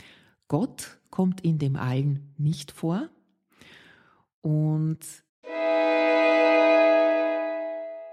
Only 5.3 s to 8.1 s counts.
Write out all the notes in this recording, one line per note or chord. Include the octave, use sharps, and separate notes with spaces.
D#4 G#4 B4 E5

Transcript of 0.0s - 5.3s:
Gott kommt in dem Allen nicht vor und